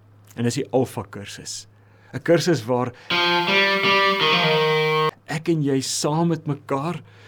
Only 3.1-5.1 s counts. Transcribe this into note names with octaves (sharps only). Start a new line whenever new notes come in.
F3
G3
G3
D#3
F3
D#3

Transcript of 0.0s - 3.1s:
En dis die Alpha kursus. 'n Kursus waar